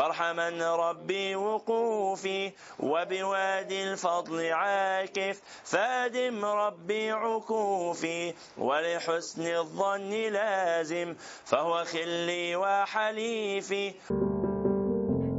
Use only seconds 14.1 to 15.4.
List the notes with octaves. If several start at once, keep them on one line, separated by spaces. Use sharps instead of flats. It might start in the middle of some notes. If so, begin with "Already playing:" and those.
Already playing: D2 G3 A#3
G3
G3
G3
A#3
F1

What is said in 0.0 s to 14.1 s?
فارحما ربي وقوفي وبوادي الفضل عاكف فادم ربي عكوفي ولحسن الظن لازم فهو خلي وحليفي